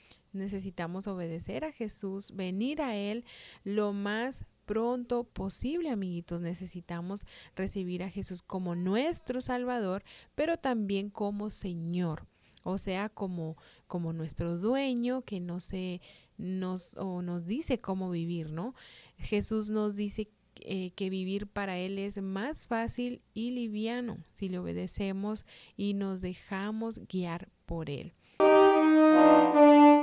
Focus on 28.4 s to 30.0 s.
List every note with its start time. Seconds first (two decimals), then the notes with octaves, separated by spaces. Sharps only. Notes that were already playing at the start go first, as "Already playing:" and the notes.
Already playing: D#4 G4
28.71 D#4
29.12 F3 B3 D4
29.52 D4